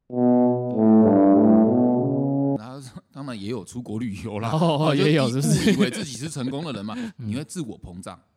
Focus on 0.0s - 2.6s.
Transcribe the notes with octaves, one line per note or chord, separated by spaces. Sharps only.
B2
A2
G2
A2
B2
C#3